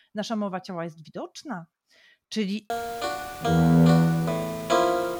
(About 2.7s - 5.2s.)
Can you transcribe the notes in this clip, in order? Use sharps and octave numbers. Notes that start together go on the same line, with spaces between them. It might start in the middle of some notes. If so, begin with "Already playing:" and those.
Already playing: A#3
D4 F#4
E2 A#3
D4 F#4
A2
F3 A#3 C#4 E4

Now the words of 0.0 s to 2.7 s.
nasza mowa ciała jest widoczna. Czyli